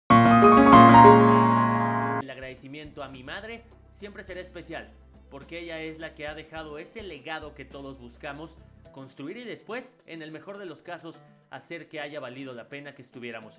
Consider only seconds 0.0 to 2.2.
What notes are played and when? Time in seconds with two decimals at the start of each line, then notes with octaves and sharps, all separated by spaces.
0.10 A#2 C#6
0.25 A#2
0.31 D#6
0.42 G#3 D#6
0.52 C#6
0.57 C#4
0.66 C#6
0.73 A#2 C6
0.89 A#2 A#5
1.04 G#3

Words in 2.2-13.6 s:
el agradecimiento a mi madre siempre será especial porque ella es la que ha dejado ese legado que todos buscamos construir y después, en el mejor de los casos, hacer que haya valido la pena que estuviéramos